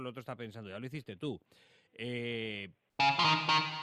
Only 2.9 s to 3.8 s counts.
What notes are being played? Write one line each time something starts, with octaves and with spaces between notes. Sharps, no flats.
C#3
F3
D#3
D#3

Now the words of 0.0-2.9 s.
el otro está pensando, ya lo hiciste tú. Eh,